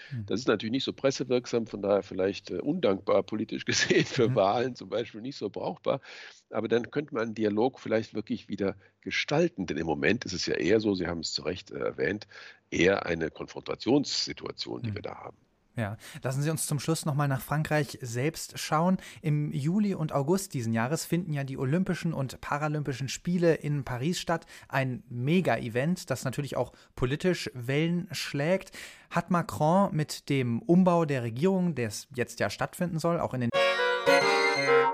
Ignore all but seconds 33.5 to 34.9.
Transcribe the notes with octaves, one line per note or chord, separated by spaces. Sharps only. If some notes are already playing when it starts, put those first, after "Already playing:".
F#3 A#3 C#5
B4
F3 C#4 A#4 B4 C7
G3 A3 D4 A#4
C#3
C4 A#4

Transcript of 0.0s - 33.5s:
Hm. Das ist natürlich nicht so pressewirksam, von daher vielleicht äh, undankbar politisch gesehen für mhm. Wahlen zum Beispiel nicht so brauchbar. Aber dann könnte man einen Dialog vielleicht wirklich wieder gestalten. Denn im Moment ist es ja eher so, Sie haben es zu Recht äh, erwähnt, eher eine Konfrontationssituation, die mhm. wir da haben. Ja, lassen Sie uns zum Schluss nochmal nach Frankreich selbst schauen. Im Juli und August diesen Jahres finden ja die Olympischen und Paralympischen Spiele in Paris statt. Ein Mega-Event, das natürlich auch politisch Wellen schlägt. Hat Macron mit dem Umbau der Regierung, der jetzt ja stattfinden soll, auch in den